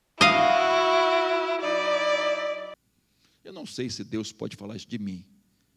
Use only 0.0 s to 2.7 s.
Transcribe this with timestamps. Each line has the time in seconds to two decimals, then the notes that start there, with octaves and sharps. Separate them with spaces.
0.21 E4 F#4 D#5 F5
1.61 F#3 D#4 E4 D5